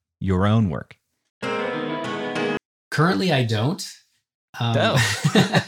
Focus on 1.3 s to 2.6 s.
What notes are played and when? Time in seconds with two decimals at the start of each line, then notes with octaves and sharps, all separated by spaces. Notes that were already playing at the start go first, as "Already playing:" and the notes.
1.42 G#3 A#3 C4
1.59 B3
1.73 D#3
1.90 E4
2.04 G#3 A3 B3
2.21 B3
2.35 D#3 G#3 A#3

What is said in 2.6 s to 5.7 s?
Currently, I don't. Um,